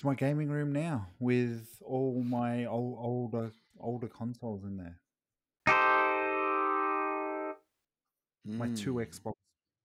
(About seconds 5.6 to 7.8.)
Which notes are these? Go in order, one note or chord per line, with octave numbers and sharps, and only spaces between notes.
D#4 G4 A4 C5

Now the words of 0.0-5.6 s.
my gaming room now with all my old, older older consoles in there?